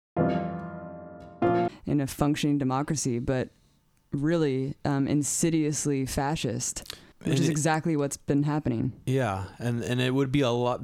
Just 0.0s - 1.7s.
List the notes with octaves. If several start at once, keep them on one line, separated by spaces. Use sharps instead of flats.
F2 E3 G3 F4
A#2 F3 F4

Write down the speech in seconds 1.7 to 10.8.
in a functioning democracy, but really um, insidiously fascist, which is exactly what's been happening. Yeah, and and it would be a lot.